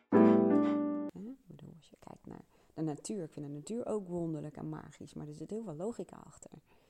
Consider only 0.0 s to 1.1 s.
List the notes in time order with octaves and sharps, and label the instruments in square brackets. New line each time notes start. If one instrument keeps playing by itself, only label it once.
[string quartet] A2 [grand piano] G3 B3 E4 G4
[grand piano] D4